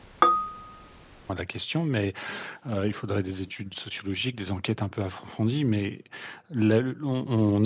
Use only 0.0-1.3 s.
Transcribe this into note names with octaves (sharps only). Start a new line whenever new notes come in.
D#6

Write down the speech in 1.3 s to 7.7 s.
à la question, mais euh, il faudrait des études sociologiques, des enquêtes un peu approfondies. Mais on,